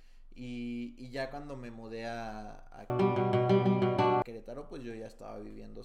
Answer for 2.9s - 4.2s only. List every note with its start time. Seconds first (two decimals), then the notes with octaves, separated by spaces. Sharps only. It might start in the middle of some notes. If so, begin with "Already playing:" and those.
Already playing: B2 D4 F#4
2.99 G3
3.16 B2
3.33 B2
3.49 G3
3.66 G3
3.82 B2
3.98 B2 D4 F#4